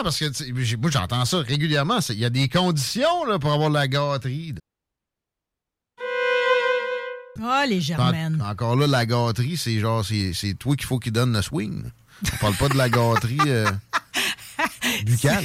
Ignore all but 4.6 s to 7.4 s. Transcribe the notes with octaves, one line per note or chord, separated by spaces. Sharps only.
B4 C5